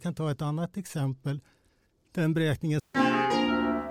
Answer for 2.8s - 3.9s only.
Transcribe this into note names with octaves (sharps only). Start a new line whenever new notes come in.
A#1 C3 C4 G4
G#4
A#1 A#4 C5
D2 E5 E6 F6
E5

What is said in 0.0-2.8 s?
kan ta ett annat exempel. Den beräkningen